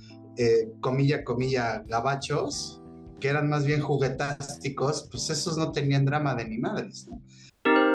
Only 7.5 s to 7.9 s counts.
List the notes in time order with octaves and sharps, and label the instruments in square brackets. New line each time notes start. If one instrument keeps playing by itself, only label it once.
[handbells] C4 D#4 G4 A#4
C5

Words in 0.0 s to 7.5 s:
eh, comilla, comilla, gabachos, que eran más bien juguetásticos, pues esos no tenían drama de ni madres, ¿no?